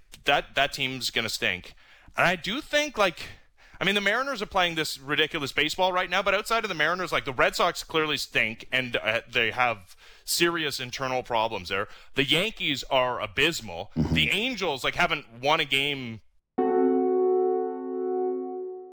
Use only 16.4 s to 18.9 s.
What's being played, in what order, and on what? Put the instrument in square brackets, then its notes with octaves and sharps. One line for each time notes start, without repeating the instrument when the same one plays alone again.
[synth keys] C4 F#4 A4 F#5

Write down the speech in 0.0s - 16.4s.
that that team's going to stink, and I do think like. I mean, the Mariners are playing this ridiculous baseball right now, but outside of the Mariners, like the Red Sox clearly stink and uh, they have serious internal problems there. The Yankees are abysmal. The Angels like haven't won a game